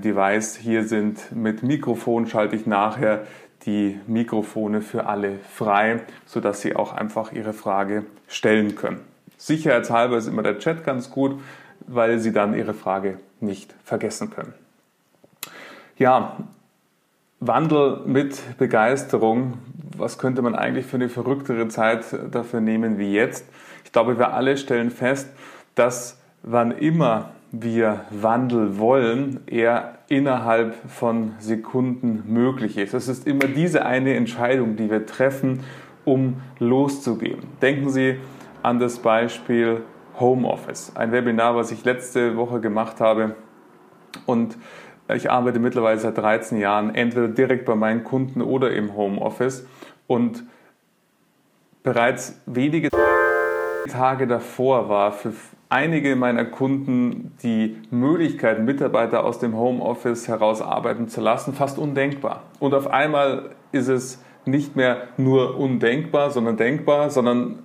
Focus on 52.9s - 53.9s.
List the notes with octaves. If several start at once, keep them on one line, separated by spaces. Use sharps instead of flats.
F4 G#4 A4 C5 D5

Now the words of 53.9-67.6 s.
Tage davor war für einige meiner Kunden die Möglichkeit, Mitarbeiter aus dem Homeoffice heraus arbeiten zu lassen, fast undenkbar. Und auf einmal ist es nicht mehr nur undenkbar, sondern denkbar, sondern